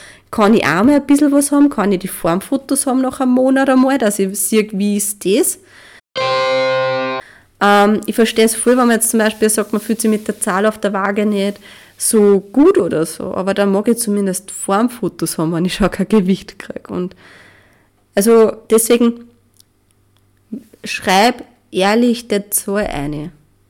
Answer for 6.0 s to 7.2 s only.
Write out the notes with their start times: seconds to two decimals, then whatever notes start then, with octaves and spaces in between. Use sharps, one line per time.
6.17 G4 C5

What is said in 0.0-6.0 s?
kann ich auch mal ein bisschen was haben? Kann ich die Formfotos haben nach einem Monat einmal, dass ich sehe, wie ist das?